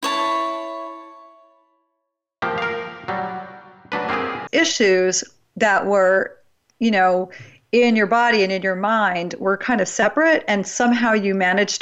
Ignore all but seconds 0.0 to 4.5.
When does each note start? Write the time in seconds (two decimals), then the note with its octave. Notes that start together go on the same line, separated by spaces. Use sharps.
0.03 E4 C#5 A5
2.42 F3 A#3 G4
2.58 A#4 F5
3.08 F#3 G3
3.92 F#3 D4 B4
4.09 A#3 C4 F4 G4 G#4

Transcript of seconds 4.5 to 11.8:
issues that were, you know, in your body and in your mind were kind of separate and somehow you managed